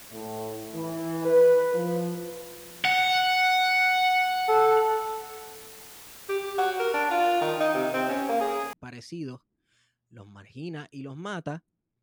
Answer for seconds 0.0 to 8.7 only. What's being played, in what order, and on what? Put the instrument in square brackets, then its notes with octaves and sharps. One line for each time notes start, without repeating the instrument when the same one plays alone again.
[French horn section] A2
E3
B4
F3
[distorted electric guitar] F#5
[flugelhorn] A4
[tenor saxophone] G4
F#4
A#4
D4
F4
D#3
D#4
C3
C4
C#4
A#3
G#4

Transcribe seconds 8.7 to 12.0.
parecidos los margina y los mata